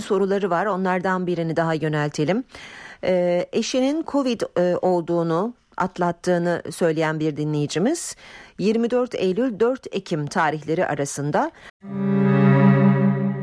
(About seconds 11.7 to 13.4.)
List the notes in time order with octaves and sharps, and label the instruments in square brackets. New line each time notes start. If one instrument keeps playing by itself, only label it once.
[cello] C#3 G3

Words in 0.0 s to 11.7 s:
soruları var. Onlardan birini daha yöneltelim. Ee, eşinin Covid e, olduğunu atlattığını söyleyen bir dinleyicimiz 24 Eylül 4 Ekim tarihleri arasında